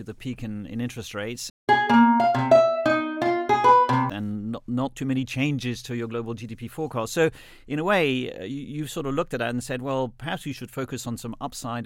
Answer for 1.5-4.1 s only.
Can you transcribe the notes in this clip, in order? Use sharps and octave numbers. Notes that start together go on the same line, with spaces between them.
G#4
A#3
F5
C3
E5
D#4
F4
G#4
B4
C3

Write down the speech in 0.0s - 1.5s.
the peak in, in interest rates